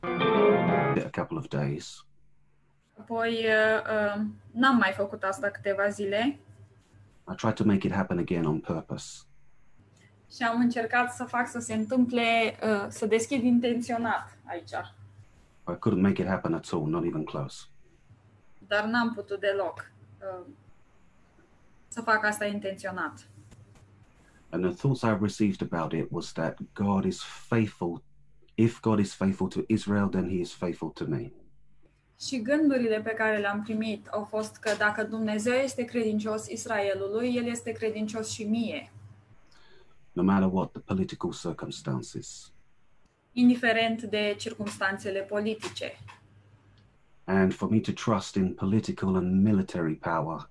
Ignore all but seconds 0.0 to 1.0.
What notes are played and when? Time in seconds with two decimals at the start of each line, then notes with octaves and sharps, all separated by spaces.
0.03 F3 B3 D6
0.21 A3 C4 G#4 A4 C5 D6
0.35 F3 G#3 E4 A#4 C#5
0.52 B2 F5
0.68 C#3 E3 G3 G#4